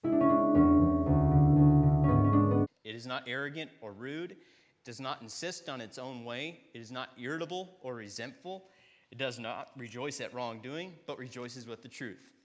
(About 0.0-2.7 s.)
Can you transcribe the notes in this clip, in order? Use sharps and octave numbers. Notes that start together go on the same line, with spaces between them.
G#3 E4
D4
C#4
G#3 D4
E2 C#4
E2
D2
D3
D2
D3
G#2 B3 C#4
C#4
G#3 D4
B3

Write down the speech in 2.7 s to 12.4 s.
It is not arrogant or rude. It does not insist on its own way. It is not irritable or resentful. It does not rejoice at wrongdoing, but rejoices with the truth.